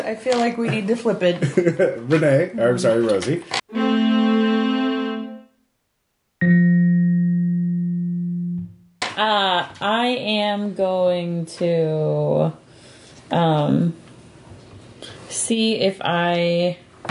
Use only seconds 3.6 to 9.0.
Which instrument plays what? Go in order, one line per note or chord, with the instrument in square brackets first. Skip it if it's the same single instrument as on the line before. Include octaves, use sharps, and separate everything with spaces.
[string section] A3 C4
[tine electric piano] F3 A#6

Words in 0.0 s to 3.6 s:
I feel like we need to flip it. Renee, or I'm sorry, Rosie.